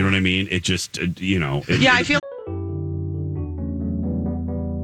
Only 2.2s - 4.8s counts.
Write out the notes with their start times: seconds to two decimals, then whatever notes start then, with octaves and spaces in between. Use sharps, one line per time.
2.23 C#5
2.32 B4
2.38 A4
2.47 F#2 E4 G4
2.69 D3
2.91 F#2
3.14 D3
3.36 E2 D4 F#4
3.58 C#3 E3 A3 C#4
3.80 E2 F#3 A3
4.03 C#3 E3 G3 B3
4.25 E2 G3 B3
4.47 C#3 E3 G3 B3